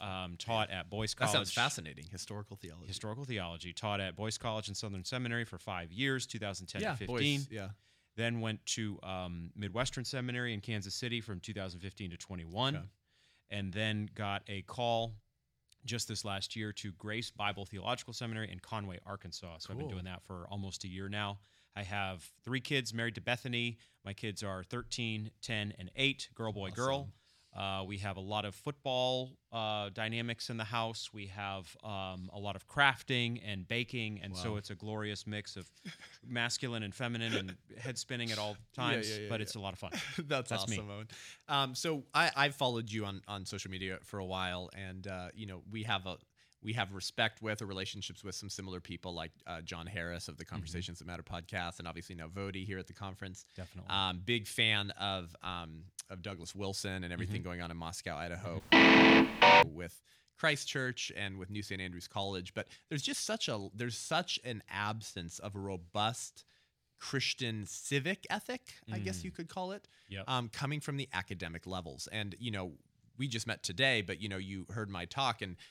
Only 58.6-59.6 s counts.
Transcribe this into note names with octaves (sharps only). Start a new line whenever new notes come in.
A3 C4 E4
B4 D5 F#5 A#5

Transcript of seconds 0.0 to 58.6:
Um, taught at Boyce College. that sounds fascinating. Historical theology. Historical theology. Taught at Boyce College and Southern Seminary for five years, 2010 yeah, to 15. boys. Yeah. Then went to um, Midwestern Seminary in Kansas City from 2015 to 21. Okay. And then got a call just this last year to Grace Bible Theological Seminary in Conway, Arkansas. So I've been doing that for almost a year now. I have three kids married to Bethany. My kids are 13, 10, and 8, girl, boy, girl. Uh, we have a lot of football uh, dynamics in the house. We have um, a lot of crafting and baking, and so it's a glorious mix of masculine and feminine and head spinning at all times. yeah, yeah, but yeah. it's a lot of fun. That's, That's me. awesome, Owen. Um, so I, I've followed you on, on social media for a while, and uh, you know we have a we have respect with or relationships with some similar people like uh, John Harris of the Conversations That Matter podcast, and obviously now Voddie here at the conference. Definitely. Um, big fan of um, of Douglas Wilson and everything going on in Moscow, Idaho,